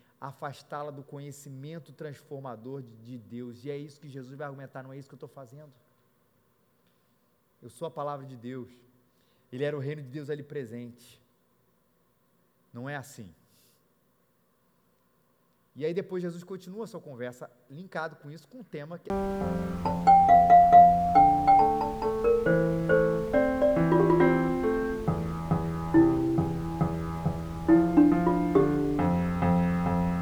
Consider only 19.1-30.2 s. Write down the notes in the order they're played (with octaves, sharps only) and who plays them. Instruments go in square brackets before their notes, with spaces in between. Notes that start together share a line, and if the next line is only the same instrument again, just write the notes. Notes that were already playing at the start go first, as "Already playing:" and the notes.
Already playing: [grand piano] G3
F2
[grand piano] F2 [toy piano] A5
[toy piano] G5
[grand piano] F2 [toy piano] F5
[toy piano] F5
[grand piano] F2 [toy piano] F5
[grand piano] D3 [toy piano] G5
[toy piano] G5
[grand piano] A3 [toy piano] A5
[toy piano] A5
[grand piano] A3 [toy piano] A5
[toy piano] A#4
[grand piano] E3 [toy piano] C5
[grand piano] A3 [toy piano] C5
[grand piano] C4 [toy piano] D5
[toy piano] D5
[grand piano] E3
[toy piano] F4
G4
F4
[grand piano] C4 [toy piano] F4
[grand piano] A3
E2
E2
[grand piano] C3 [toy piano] E4
[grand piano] E2
E2
E2
[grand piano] F3 [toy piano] E4
[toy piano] D4
[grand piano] F3
[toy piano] F4
[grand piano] D3 [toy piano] G4
[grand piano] F2
F2
F2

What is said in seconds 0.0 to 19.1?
afastá-la do conhecimento transformador de, de, Deus. E é isso que Jesus vai argumentar, não é isso que eu estou fazendo. Eu sou a palavra de Deus. Ele era o reino de Deus ali presente. Não é assim. E aí depois Jesus continua a sua conversa, linkado com isso, com um tema que